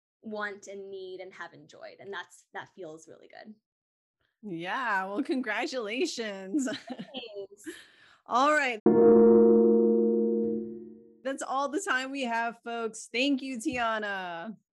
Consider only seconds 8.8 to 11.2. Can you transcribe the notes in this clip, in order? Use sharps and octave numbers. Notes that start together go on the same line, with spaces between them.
A3 D#4 F4 F#4 A#4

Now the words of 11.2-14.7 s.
that's all the time we have folks. Thank you tiana.